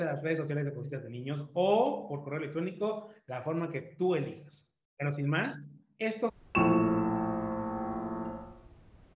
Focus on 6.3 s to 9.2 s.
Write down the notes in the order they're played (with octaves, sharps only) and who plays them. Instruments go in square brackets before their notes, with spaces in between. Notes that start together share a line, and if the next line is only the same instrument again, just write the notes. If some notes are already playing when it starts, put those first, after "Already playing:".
[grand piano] A#1 A2 F3 C#6 E7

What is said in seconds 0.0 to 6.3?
las redes sociales de Cositas de Niños o por correo electrónico, la forma que tú elijas. Pero sin más, esto